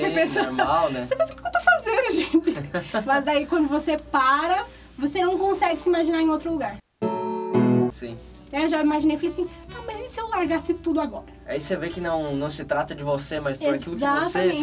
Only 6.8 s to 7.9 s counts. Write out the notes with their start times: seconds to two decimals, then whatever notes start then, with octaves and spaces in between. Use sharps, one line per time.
7.02 F#3 A3
7.53 E2 B2 G#3 B3 F#4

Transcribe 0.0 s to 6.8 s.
Você Sim, pensa, normal, né? você pensa, o que eu tô fazendo, gente? Mas daí quando você para, você não consegue se imaginar em outro lugar.